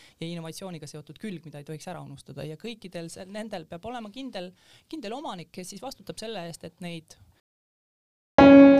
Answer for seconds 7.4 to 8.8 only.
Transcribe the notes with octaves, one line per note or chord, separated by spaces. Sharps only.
C#4